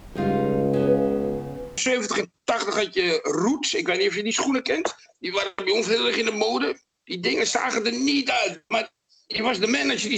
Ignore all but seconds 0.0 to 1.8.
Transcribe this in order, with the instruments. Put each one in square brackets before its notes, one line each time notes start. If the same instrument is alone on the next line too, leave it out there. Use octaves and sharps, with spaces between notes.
[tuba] C#2 [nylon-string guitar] G3 D#4 F4
[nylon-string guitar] C#3 B3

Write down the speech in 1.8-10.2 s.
70 en 80 had je Roots. Ik weet niet of je die schoenen kent. Die waren bij ons heel erg in de mode. Die dingen zagen er niet uit. Maar je was de man als je die